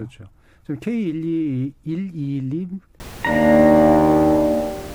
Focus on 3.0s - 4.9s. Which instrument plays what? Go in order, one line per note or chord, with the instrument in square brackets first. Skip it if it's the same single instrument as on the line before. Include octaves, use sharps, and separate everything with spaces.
[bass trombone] D#2 [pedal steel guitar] A#3 D4 A#5